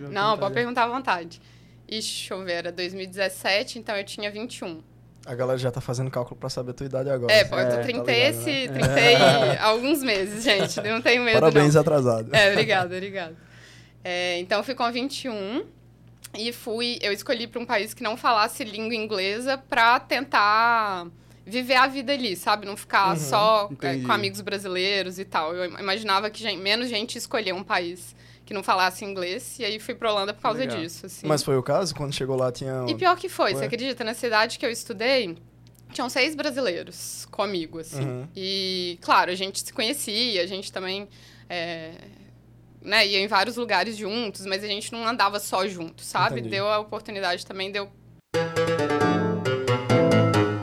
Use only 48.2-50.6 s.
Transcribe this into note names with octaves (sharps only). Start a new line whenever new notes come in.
E3
E3
E3
D3
D3
G#2 D3 F3 A3
C3
B2
B2 E3 A3 C4 E4 B4
A2
G#2